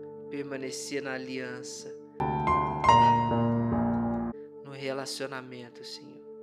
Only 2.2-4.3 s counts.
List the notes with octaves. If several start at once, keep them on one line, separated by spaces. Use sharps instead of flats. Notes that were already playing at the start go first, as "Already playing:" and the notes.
Already playing: D2 C3 G5 A5
D2 C6
C6
A#2 A#5
A#2
A#1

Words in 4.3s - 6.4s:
no relacionamento, Senhor.